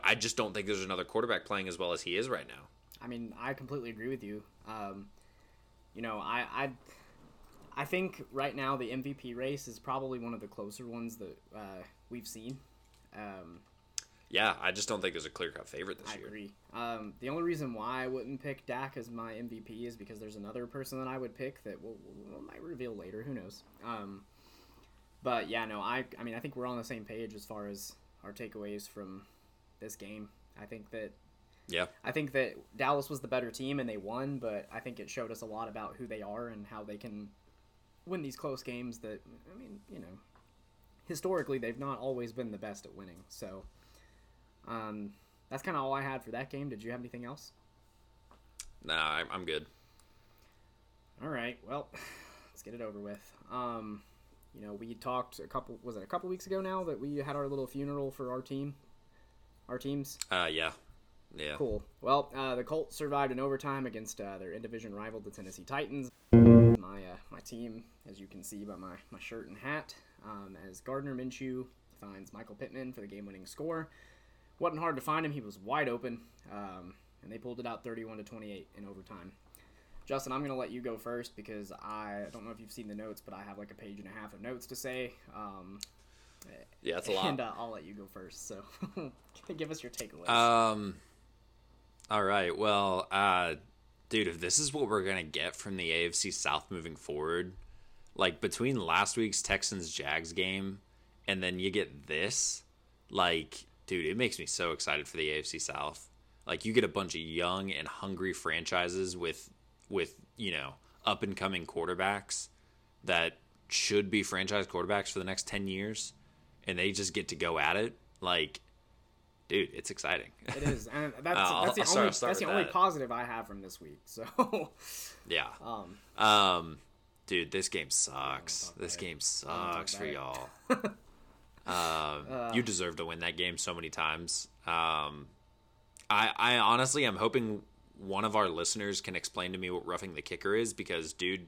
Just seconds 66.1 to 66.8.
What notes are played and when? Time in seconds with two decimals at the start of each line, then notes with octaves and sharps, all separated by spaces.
66.33 A#2
66.46 A#2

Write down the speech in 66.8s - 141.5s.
My uh, my team, as you can see by my, my shirt and hat, um, as Gardner Minshew finds Michael Pittman for the game-winning score. wasn't hard to find him; he was wide open, um, and they pulled it out 31 to 28 in overtime. Justin, I'm going to let you go first because I don't know if you've seen the notes, but I have like a page and a half of notes to say. Um, Yeah, it's a lot. and uh, I'll let you go first. So, give us your takeaways. Um. All right. Well, uh, dude, if this is what we're gonna get from the AFC South moving forward, like between last week's Texans Jags game and then you get this, like, dude, it makes me so excited for the AFC South. Like, you get a bunch of young and hungry franchises with, with you know, up and coming quarterbacks that should be franchise quarterbacks for the next ten years, and they just get to go at it. Like, dude, it's exciting. It is, and that's I'll- that's the I'll only start that's the only that. positive I have from this week. So, Yeah. um, Um, dude, this game sucks. This game sucks for y'all. um, you deserve to win that game so many times. Um, I, I honestly, I'm hoping one of our listeners can explain to me what roughing the kicker is because, dude,